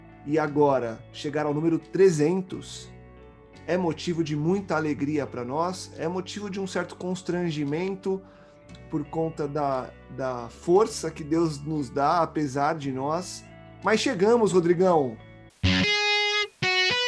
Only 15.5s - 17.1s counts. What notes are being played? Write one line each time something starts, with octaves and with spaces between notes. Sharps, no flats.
F#2
G#4
F#4
B4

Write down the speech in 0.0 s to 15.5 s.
e agora chegar ao número 300 é motivo de muita alegria para nós, é motivo de um certo constrangimento por conta da, da força que Deus nos dá, apesar de nós. Mas chegamos, Rodrigão.